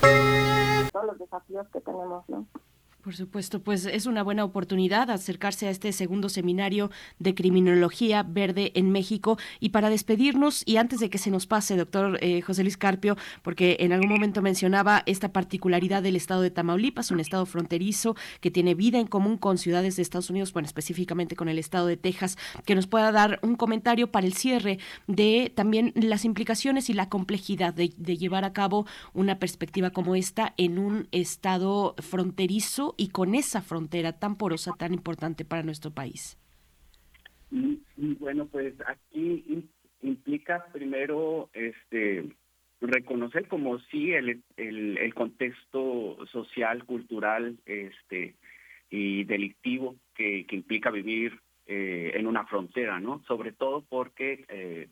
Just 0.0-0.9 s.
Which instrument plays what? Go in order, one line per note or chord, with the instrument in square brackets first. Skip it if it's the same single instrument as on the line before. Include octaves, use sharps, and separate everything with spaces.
[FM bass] C3 [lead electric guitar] G#4 [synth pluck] C#5 [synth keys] E6 A#6 C7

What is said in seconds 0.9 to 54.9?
todos los desafíos que tenemos, ¿no? Por supuesto, pues es una buena oportunidad acercarse a este segundo seminario de criminología verde en México. Y para despedirnos, y antes de que se nos pase, doctor eh, José Luis Carpio, porque en algún momento mencionaba esta particularidad del estado de Tamaulipas, un estado fronterizo que tiene vida en común con ciudades de Estados Unidos, bueno, específicamente con el estado de Texas, que nos pueda dar un comentario para el cierre de también las implicaciones y la complejidad de, de llevar a cabo una perspectiva como esta en un estado fronterizo y con esa frontera tan porosa, tan importante para nuestro país? Mm, mm, bueno, pues aquí implica primero este reconocer como sí el, el, contexto social, cultural este y delictivo que, que implica vivir eh, en una frontera, ¿no? Sobre todo porque eh,